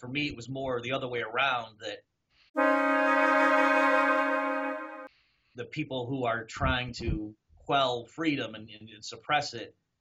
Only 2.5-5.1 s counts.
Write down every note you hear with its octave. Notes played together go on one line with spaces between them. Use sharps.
C#4 D#4 C5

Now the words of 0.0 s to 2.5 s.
for me it was more the other way around that